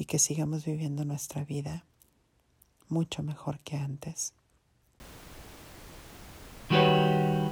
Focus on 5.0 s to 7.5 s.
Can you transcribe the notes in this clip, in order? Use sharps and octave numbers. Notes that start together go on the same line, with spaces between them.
D#3 G3 F#4 G4 B4 C#5